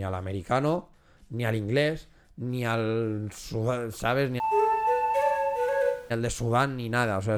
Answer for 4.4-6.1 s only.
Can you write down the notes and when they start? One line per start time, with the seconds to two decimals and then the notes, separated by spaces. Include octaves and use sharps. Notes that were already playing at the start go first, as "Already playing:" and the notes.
Already playing: A5
4.51 G#4
4.59 A4
4.87 B4
5.14 C#5
5.22 D5
5.29 C#5
5.55 B4
5.68 C#5
5.81 B4